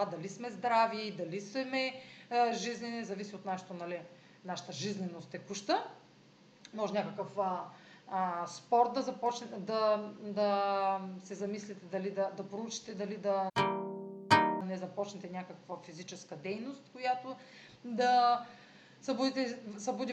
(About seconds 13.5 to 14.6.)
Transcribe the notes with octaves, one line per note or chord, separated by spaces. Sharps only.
E3 G3 A#3
E3 G3 A#3 D#4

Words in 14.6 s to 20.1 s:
не започнете някаква физическа дейност, която да събудите, събуди